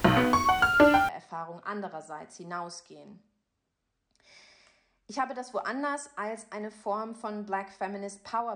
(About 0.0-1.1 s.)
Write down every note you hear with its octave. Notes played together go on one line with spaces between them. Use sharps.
B1
B3
C#6
F#5
F6
D4
G5